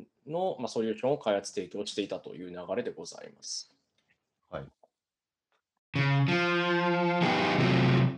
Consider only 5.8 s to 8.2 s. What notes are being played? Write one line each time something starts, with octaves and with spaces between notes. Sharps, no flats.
C#3
F3
B3 D#4 G4 G#4
C3 F3 F#3 A3